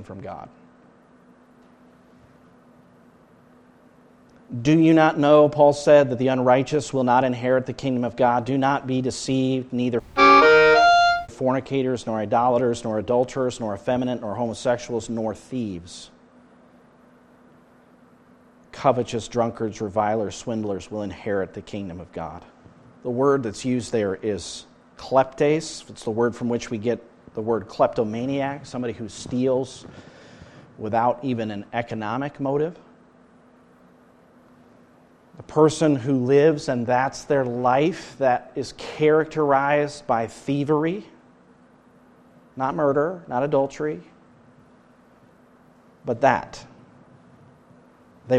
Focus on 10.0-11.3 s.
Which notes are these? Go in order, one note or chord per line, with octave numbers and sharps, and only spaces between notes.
C#4 G4
D#4 A#4
F5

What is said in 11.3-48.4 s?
fornicators, nor idolaters, nor adulterers, nor effeminate, nor homosexuals, nor thieves. Covetous drunkards, revilers, swindlers will inherit the kingdom of God. The word that's used there is kleptes. It's the word from which we get the word kleptomaniac, somebody who steals without even an economic motive. The person who lives and that's their life that is characterized by thievery, not murder, not adultery, but that. They